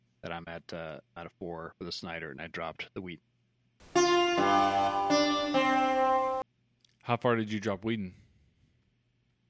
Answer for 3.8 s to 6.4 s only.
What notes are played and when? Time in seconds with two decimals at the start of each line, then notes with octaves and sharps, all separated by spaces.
3.95 F4
4.38 G2
5.10 D4
5.54 C4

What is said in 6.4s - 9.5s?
how far did you drop Whedon?